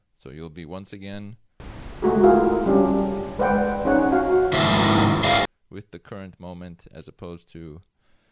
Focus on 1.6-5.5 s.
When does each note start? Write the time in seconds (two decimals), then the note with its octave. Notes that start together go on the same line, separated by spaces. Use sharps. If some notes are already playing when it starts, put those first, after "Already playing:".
2.02 G#3 A3 F#4 G#4
2.23 E4 F4 G#4 A#4 F5
2.66 G3 C#4 D4 G4
3.39 G#3 B4 C5 D5 F#5 G5
3.85 C#4 D#4 G#4 C#5 F#5
4.12 F#4 F5
4.53 G#2 D#3 E4 C5 E5
5.24 G#4 C5 D5 E5 F5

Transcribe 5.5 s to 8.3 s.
with the current moment as opposed to